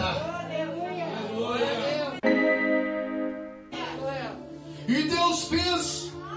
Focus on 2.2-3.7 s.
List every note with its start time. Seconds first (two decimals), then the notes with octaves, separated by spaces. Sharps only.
2.23 G#3 C4 D#4 B6